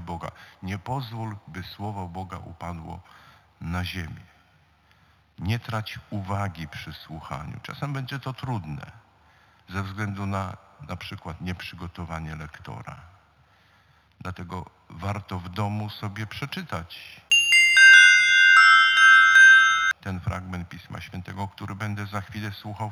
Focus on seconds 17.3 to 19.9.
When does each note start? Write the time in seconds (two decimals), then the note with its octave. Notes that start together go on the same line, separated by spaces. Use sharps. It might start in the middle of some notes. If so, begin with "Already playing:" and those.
17.31 F7
17.52 C7
17.77 G6
17.94 F#6
18.57 E6
18.97 G6
19.35 G6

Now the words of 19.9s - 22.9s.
ten fragment Pisma Świętego, który będę za chwilę słuchał